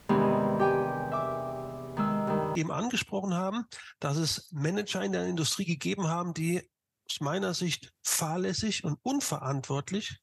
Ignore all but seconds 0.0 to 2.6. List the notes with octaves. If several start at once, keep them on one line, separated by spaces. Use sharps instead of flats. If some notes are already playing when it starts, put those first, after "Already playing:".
E2 G2 C3 D#3 E3 G#3
G4 G5 G#5
E5 D6
D#3 G#3 E6
G2 D#3